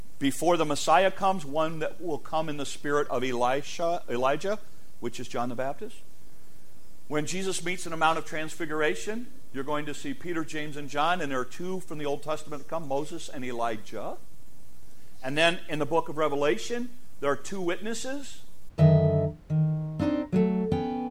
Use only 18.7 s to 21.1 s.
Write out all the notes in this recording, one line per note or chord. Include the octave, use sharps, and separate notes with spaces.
F#2 D3 D#3 D#5 E5
D#3
C4 D4 D#4 B4 C5
F#3 G#3 A3
B3 C#4 G5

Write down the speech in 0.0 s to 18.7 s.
before the Messiah comes, one that will come in the spirit of Elisha, Elijah, which is John the Baptist. When Jesus meets in the Mount of Transfiguration, you're going to see Peter, James, and John, and there are two from the Old Testament that come Moses and Elijah. And then in the book of Revelation, there are two witnesses.